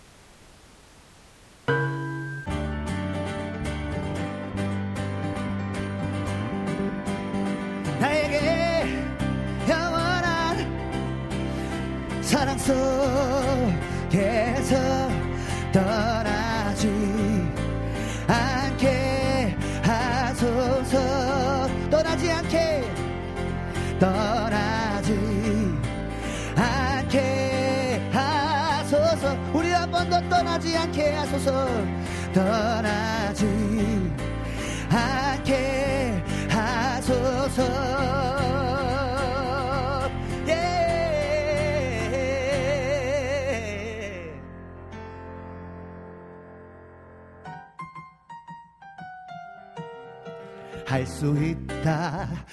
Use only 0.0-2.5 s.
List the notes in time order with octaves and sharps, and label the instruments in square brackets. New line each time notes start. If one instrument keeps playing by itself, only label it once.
[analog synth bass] C#3 [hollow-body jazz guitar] C#4 E4 [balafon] A#4 [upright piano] B5 G6